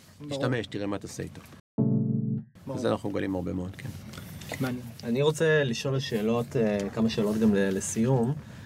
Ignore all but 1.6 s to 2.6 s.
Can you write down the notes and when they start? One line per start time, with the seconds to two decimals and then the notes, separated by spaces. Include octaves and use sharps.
1.78 A#2 C#3 F3 G3 A3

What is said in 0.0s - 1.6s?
תשתמש, תראה מה תעשה איתו.